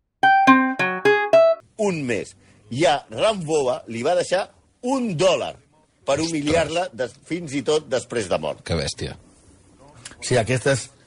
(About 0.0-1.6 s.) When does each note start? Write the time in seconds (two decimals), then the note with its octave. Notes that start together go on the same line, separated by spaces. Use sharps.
0.23 G5
0.47 C4
0.79 F#3
1.05 G#4
1.33 E5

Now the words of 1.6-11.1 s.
un mes. I a Rambova li va deixar un dòlar per humiliar-la des- fins i tot després de mort. Que bèstia. Sí, aquestes